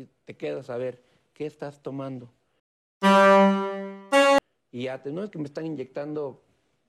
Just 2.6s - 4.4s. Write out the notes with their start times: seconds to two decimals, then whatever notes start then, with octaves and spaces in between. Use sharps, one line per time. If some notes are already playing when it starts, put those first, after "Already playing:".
3.03 G3
4.13 C#4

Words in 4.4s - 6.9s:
Y ya te, no es que me están inyectando